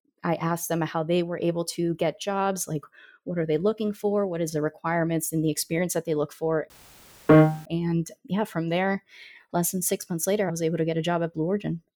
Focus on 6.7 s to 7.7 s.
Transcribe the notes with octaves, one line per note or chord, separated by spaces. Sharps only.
D#3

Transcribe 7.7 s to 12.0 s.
And yeah, from there, less than six months later, I was able to get a job at Blue Origin.